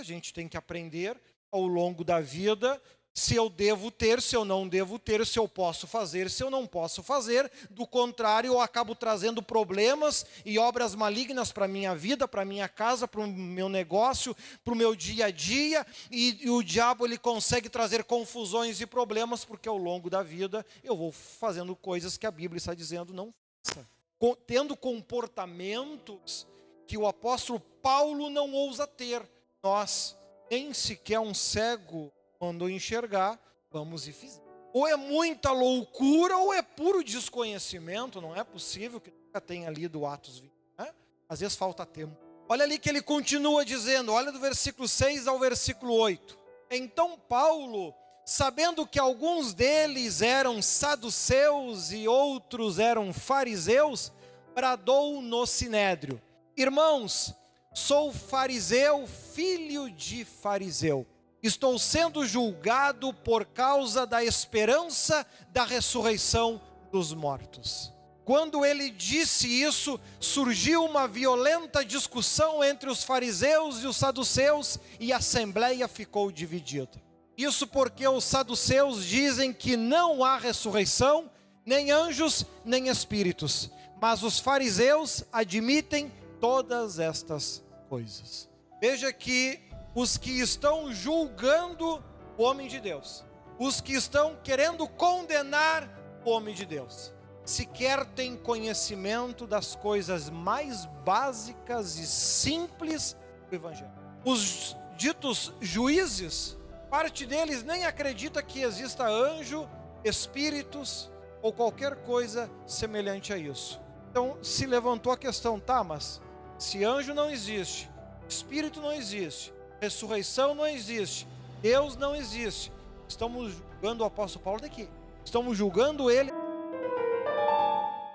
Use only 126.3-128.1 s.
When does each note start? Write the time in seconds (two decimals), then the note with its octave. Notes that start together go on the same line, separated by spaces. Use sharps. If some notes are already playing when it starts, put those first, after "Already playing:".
Already playing: D#4 E4
126.73 C5
126.83 B4
126.97 A#4
127.12 C5
127.26 D5
127.37 G#5
127.48 A5
127.59 G#5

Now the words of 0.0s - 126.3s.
gente tem que aprender ao longo da vida se eu devo ter, se eu não devo ter, se eu posso fazer, se eu não posso fazer. Do contrário, eu acabo trazendo problemas e obras malignas para a minha vida, para a minha casa, para o meu negócio, para o meu dia a dia. E, e, o diabo ele consegue trazer confusões e problemas, porque ao longo da vida eu vou fazendo coisas que a Bíblia está dizendo não faça. Tendo comportamentos que o apóstolo Paulo não ousa ter. Nós, nem sequer um cego mandou enxergar, vamos e fizemos. Ou é muita loucura ou é puro desconhecimento, não é possível que nunca tenha lido Atos 20. Né? Às vezes falta tempo. Olha ali que ele continua dizendo, olha do versículo 6 ao versículo 8. Então Paulo, sabendo que alguns deles eram saduceus e outros eram fariseus, bradou no sinédrio: Irmãos, sou fariseu, filho de fariseu. Estou sendo julgado por causa da esperança da ressurreição dos mortos. Quando ele disse isso, surgiu uma violenta discussão entre os fariseus e os saduceus e a assembleia ficou dividida. Isso porque os saduceus dizem que não há ressurreição, nem anjos, nem espíritos, mas os fariseus admitem todas estas coisas. Veja que os que estão julgando o homem de Deus, os que estão querendo condenar o homem de Deus, sequer têm conhecimento das coisas mais básicas e simples do Evangelho. Os ditos juízes, parte deles nem acredita que exista anjo, espíritos ou qualquer coisa semelhante a isso. Então se levantou a questão, tá, mas se anjo não existe, espírito não existe, ressurreição não existe, Deus não existe. Estamos julgando o apóstolo Paulo daqui. Estamos julgando ele